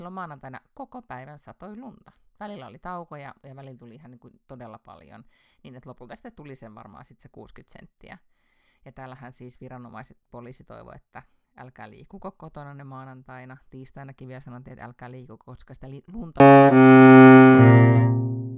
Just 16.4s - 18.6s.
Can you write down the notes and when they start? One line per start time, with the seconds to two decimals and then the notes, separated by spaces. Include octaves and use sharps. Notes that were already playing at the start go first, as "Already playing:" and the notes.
Already playing: C#3
16.72 C3
17.54 A#2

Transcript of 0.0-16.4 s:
silloin maanantaina koko päivän satoi lunta. Välillä oli taukoja ja välillä tuli ihan niin kuin todella paljon. Niin että lopulta sitten tuli sen varmaan sitten se 60 senttiä. Ja täällähän siis viranomaiset, poliisi toivoi, että älkää liikuko kotona ne maanantaina. Tiistainakin vielä sanottiin, että älkää liikuko, koska sitä lunta